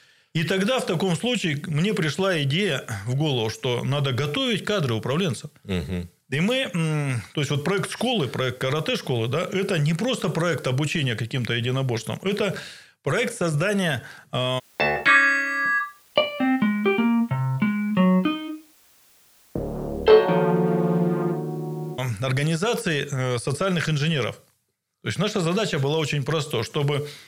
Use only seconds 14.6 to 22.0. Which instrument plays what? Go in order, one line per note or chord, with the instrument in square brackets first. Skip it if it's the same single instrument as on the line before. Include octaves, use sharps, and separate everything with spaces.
[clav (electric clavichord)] D2 A5
[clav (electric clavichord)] C#4 D#4 [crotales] D6 G#6 B6
[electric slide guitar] D5
C4
G#3
G4
A#3
C3
G#3
F#3
D#4
[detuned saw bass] D1
[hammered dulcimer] A#2 D3 F#3 [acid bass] A4 [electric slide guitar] C5 D#5
[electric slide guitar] D#3 D#4 [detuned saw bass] F3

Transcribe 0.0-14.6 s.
И тогда в таком случае мне пришла идея в голову, что надо готовить кадры управленцев. Угу. И мы, то есть вот проект школы, проект карате школы, да, это не просто проект обучения каким-то единоборствам, это проект создания э,